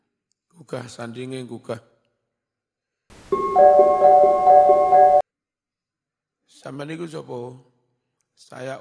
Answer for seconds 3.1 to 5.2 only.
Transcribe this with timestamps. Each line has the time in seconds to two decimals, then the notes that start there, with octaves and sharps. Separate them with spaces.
3.32 G4
3.56 D5 F#5
3.79 G4
4.01 D5 F#5
4.23 G4
4.47 D5 F#5
4.69 G4
4.92 D5 F#5